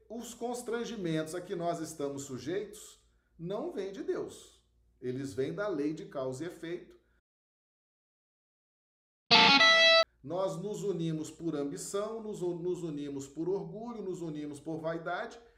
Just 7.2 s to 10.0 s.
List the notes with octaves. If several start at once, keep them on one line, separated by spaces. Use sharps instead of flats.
A#3 A4
C#4
E5